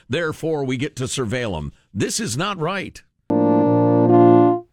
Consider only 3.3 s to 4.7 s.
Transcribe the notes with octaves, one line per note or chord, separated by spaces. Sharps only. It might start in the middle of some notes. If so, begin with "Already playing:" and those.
Already playing: A2 F3 A#3 D4
A#2 F3
D4 F4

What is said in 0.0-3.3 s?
Therefore, we get to surveil him. This is not right.